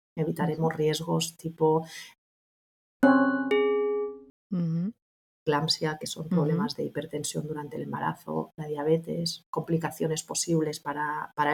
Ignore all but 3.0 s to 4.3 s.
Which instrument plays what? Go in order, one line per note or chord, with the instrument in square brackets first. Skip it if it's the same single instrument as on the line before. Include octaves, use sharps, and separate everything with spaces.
[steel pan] C4 C#4 [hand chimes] F#6
[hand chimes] G#4